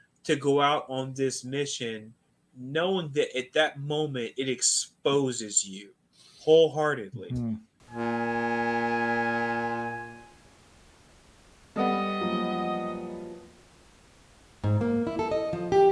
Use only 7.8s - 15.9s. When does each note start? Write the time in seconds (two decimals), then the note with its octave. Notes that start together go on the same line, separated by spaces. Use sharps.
7.90 A#2 G#5
11.76 G3 B3 A4 D#5
12.20 F#2 F3 A#3
14.64 G#2
14.81 A#3
15.07 E4
15.19 A4
15.31 D#5
15.53 F3
15.72 G4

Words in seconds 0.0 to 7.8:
to go out on this mission, knowing that at that moment it exposes you wholeheartedly. Mm.